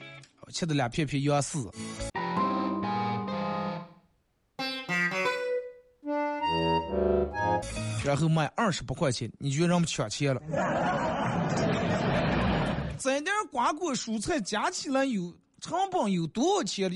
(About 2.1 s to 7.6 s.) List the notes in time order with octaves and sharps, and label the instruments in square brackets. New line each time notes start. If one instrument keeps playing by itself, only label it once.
[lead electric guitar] F3 G4 [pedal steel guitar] B4 A#5
[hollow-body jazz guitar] G2 [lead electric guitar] C4 C#4 [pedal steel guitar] D#4 E4 [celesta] C6
[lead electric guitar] A#2 G#5 [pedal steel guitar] B3 G#4 A#4
[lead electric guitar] E3 C5 [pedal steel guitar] G#3
[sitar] C4
F3
F#3
B4
[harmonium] D4
E2 A#5
D2 G2
F2 G#2 D#4 G#5